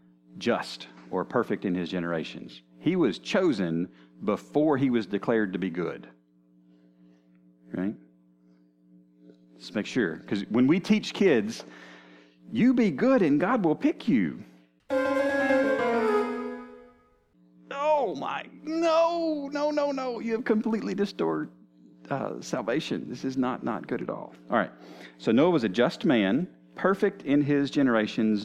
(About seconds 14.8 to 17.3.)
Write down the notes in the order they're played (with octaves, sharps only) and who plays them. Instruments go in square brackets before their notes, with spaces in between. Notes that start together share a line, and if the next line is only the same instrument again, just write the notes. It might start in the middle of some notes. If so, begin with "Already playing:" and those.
[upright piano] C#4 [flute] C5
[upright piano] C#4
[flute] C5
[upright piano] C#4 [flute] C#5
[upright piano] C#4
C4
[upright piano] C#4 [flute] C5
[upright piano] A3 [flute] C5
[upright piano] A#3 [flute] B4
[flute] A#4
[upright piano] B3 [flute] A4
[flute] G#4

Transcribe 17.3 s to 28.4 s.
Oh my, no, no, no, no. You have completely distorted uh, salvation. This is not, not good at all. All right. So Noah was a just man, perfect in his generations.